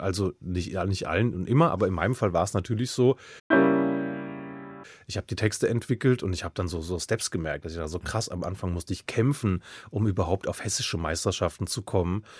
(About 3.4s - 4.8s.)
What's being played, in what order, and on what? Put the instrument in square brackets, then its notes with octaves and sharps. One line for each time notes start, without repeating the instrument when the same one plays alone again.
[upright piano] C#3 G3 A#3 C#4 E4 G6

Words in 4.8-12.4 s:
ich habe die Texte entwickelt und ich habe dann so, so Steps gemerkt. dass ich da so krass am Anfang musste ich kämpfen, um überhaupt auf hessische Meisterschaften zu kommen.